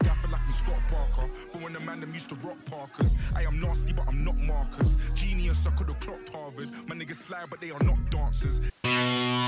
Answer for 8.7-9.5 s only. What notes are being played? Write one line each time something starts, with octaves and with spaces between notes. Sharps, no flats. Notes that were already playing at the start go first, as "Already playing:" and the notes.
B2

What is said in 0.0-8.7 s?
A gaffer like me Scott Parker. For when the man them used to rock Parkers. I am nasty, but I'm not Marcus. Genius, I could have clocked Harvard. My niggas slide, but they are not dancers.